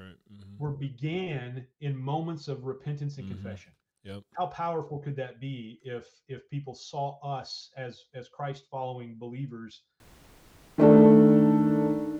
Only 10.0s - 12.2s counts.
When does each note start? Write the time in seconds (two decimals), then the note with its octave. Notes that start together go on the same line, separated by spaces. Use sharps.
10.78 D#3 A3 D4 A4